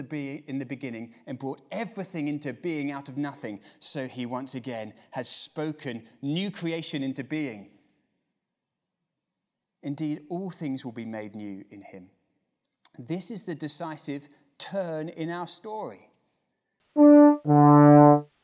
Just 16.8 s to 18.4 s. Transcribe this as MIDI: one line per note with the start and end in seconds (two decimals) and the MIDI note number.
16.98 17.30 62
17.47 18.14 50